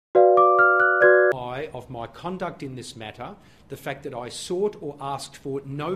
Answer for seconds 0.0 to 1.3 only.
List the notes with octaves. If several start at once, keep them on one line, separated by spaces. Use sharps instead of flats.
F#4 B4 D5 F5
D6
F6
F#6
F#4 B4 D5 G#6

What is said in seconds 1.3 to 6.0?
I of my conduct in this matter, the fact that I sought or asked for no